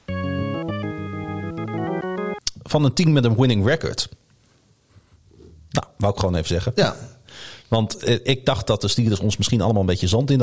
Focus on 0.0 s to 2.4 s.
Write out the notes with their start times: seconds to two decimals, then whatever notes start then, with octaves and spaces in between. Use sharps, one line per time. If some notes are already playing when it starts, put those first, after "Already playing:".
0.08 F#2 C#5
0.24 C#3
0.39 G#2
0.54 E3
0.68 G#2 D5
0.83 D#3 G#4
0.98 G2
1.13 D#3
1.28 G2
1.43 E3
1.57 A2 G#4
1.68 G#4
1.74 E3 F#4
1.87 F#3 G4
2.02 F#3 F#4
2.17 G#3 G#4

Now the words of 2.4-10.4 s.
van een team met een winning record. Nou, wou ik gewoon even zeggen. Ja. Want eh, ik dacht dat de Steelers ons misschien allemaal een beetje zand in de